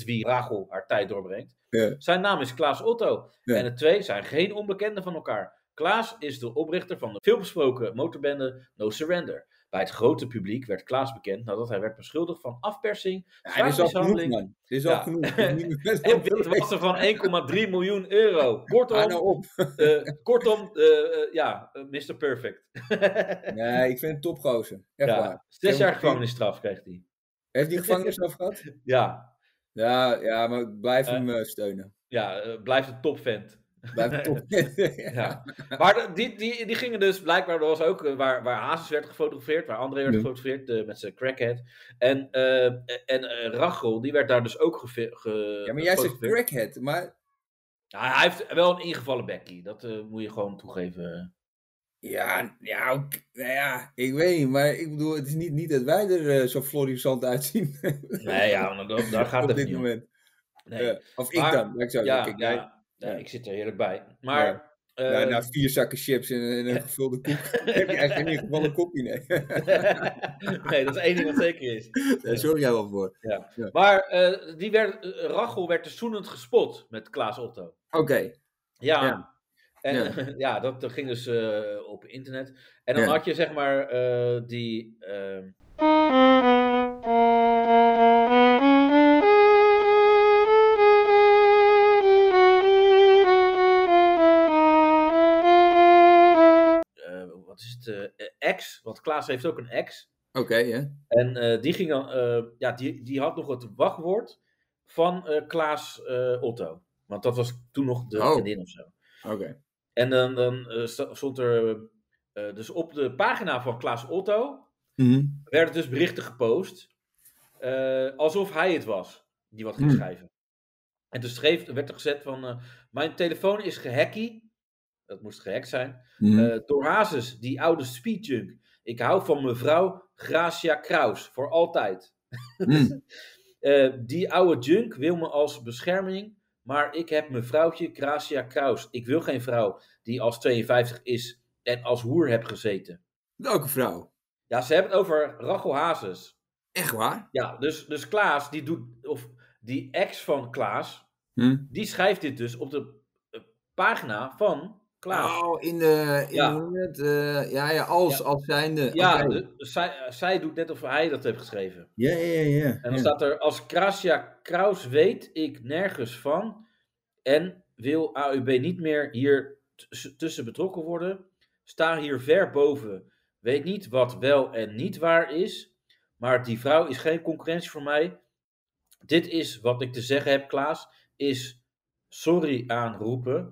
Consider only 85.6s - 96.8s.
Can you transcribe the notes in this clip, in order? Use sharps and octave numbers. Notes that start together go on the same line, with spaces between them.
D#4
C4
B3
A#3
A#3
A#3
B3
C#4
D4
G#4
G#4
A4
G#4
G#4
G4
F#4
G4
F#4
F#4
F4
E4
D#4
E4
F4
F4
E4